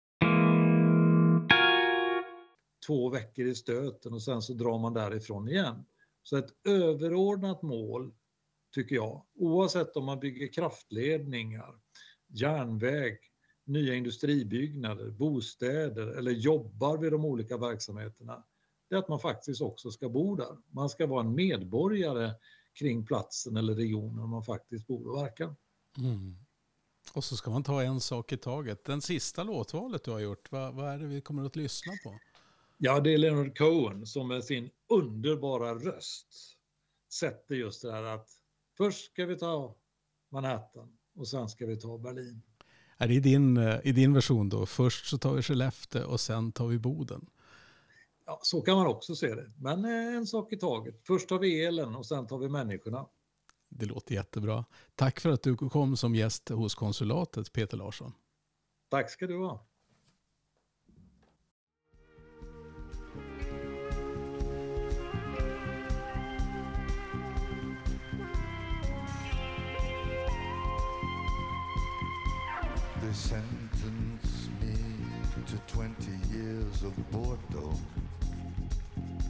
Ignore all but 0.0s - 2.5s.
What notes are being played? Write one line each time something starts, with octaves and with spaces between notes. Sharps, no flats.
E3 G#3 A#3
F4 F#4 A#4 G#5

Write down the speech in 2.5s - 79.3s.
två veckor i stöten och sen så drar man därifrån igen. Så ett överordnat mål, tycker jag, oavsett om man bygger kraftledningar, järnväg, nya industribyggnader, bostäder eller jobbar vid de olika verksamheterna, det är att man faktiskt också ska bo där. Man ska vara en medborgare kring platsen eller regionen man faktiskt bor och verkar. Mm. Och så ska man ta en sak i taget. Den sista låtvalet du har gjort, vad, vad är det vi kommer att lyssna på? Ja, det är Leonard Cohen som med sin underbara röst sätter just det här att först ska vi ta Manhattan och sen ska vi ta Berlin. Är det i din, eh, i din version då? Först så tar vi Skellefteå och sen tar vi Boden? Ja, så kan man också se det. Men eh, en sak i taget. Först tar vi elen och sen tar vi människorna. Det låter jättebra. Tack för att du kom som gäst hos konsulatet, Peter Larsson. Tack ska du ha. They sentenced me to 20 years of boredom